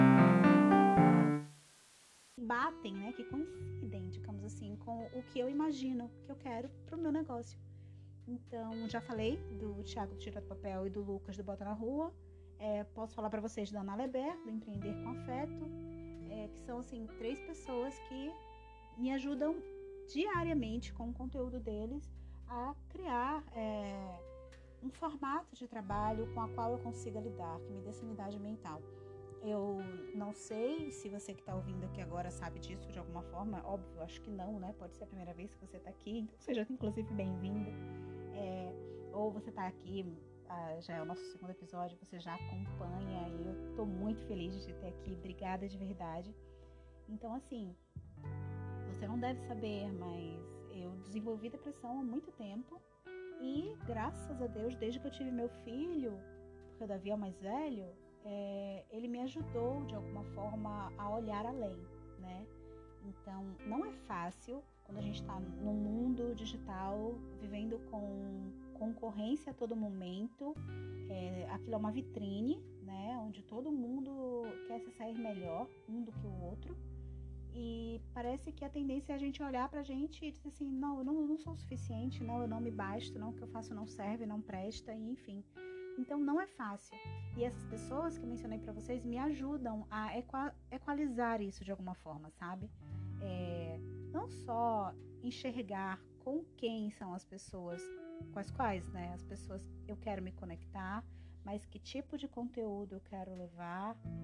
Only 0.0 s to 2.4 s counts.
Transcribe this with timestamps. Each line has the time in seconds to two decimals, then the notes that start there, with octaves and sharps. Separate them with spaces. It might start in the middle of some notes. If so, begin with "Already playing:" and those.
Already playing: C3 G3 C4
0.18 F3
0.44 D4
0.71 G4
0.97 D3 F3 A#3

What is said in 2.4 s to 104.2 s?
batem, né, que coincidem, digamos assim, com o que eu imagino que eu quero para o meu negócio. Então, já falei do Thiago do Tira do Papel e do Lucas do Bota na Rua. É, posso falar para vocês da Ana Leber, do Empreender com Afeto, é, que são, assim, três pessoas que me ajudam diariamente com o conteúdo deles a criar é, um formato de trabalho com a qual eu consiga lidar, que me dê sanidade mental. Eu não sei se você que está ouvindo aqui agora sabe disso de alguma forma. Óbvio, acho que não, né? Pode ser a primeira vez que você está aqui, então seja inclusive bem-vindo. É, ou você está aqui, ah, já é o nosso segundo episódio, você já acompanha e eu estou muito feliz de te ter aqui. Obrigada de verdade. Então, assim, você não deve saber, mas eu desenvolvi depressão há muito tempo e, graças a Deus, desde que eu tive meu filho, porque o Davi é o mais velho, é, ele me ajudou de alguma forma a olhar além, né? Então, não é fácil quando a gente está no mundo digital, vivendo com concorrência a todo momento. É, aquilo é uma vitrine, né? Onde todo mundo quer se sair melhor, um do que o outro. E parece que a tendência é a gente olhar pra gente e dizer assim: não, eu não, eu não sou o suficiente, não, eu não me basto, não, o que eu faço não serve, não presta, e enfim. Então não é fácil. E essas pessoas que eu mencionei para vocês me ajudam a equalizar isso de alguma forma, sabe? É, não só enxergar com quem são as pessoas com as quais, né, as pessoas eu quero me conectar, mas que tipo de conteúdo eu quero levar